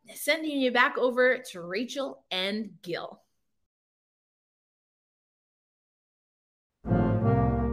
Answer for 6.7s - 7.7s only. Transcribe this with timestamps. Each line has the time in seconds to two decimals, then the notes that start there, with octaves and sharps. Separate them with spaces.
6.86 G#1 A2 F3
7.22 C2 A#3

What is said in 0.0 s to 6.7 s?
sending you back over to Rachel and Gil.